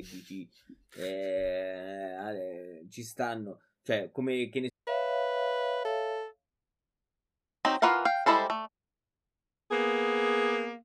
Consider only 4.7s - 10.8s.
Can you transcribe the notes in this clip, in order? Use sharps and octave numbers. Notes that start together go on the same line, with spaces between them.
B4 C#5 E5 F5
A4
F#3 C4 D#4
E3 F4 A#4 F5 F#5
F5 G5
G3 G#3 E4 A4 C5
A3
A#3 B3 G#4